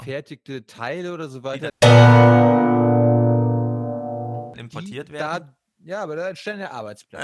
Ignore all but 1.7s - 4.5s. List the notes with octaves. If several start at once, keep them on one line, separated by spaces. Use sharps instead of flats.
A#2 D3 B3 A#4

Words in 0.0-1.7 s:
gefertigte Teile oder so weiter.